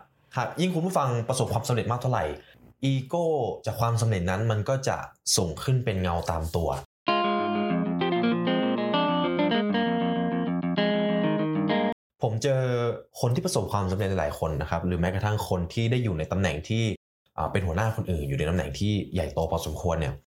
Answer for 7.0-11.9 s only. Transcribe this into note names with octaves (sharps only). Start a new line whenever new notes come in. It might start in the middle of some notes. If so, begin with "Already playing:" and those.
G#3 F4
G#3
G#2
G#3
F2
F2
F3 G4
F4
A#2
A#3
F3
G#3 C4
A#2
G#3
F2 D4
F2
F3
G2 D4
A#3
G#3
G2 A#3
F2
F2
F2
F2
F2
F2
F2 G#3
F2
F2
D#3
D#3
G2
G#3 A#3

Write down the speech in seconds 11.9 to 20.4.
ผมเจอคนที่ประสบความสำเร็จหลายคนนะครับ หรือแม้กระทั่งคนที่ได้อยู่ในตำแหน่งที่เป็นหัวหน้าคนอื่นอยู่ในตำแหน่งที่ใหญ่โตพอสมควรเนี่ย